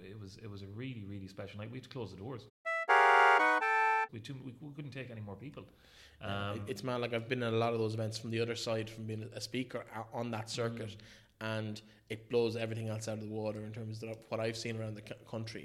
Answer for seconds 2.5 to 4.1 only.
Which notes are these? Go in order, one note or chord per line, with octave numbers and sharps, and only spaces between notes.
E5
G4 G#4 A#4 C#5 F5 F#5
D#4 B4 F#5 C#6
A4 G5 A5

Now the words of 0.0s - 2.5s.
it. It was it was a really really special night. We had to close the doors.